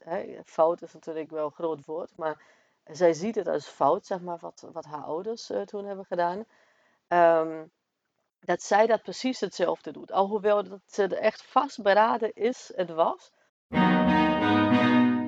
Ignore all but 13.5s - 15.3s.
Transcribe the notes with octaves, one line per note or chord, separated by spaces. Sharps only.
D#2 D#3 F#3 B3 D#4
D#2 D#3 B3 D#4
G#2 G#3 B3 D#4
B2 B3 D#4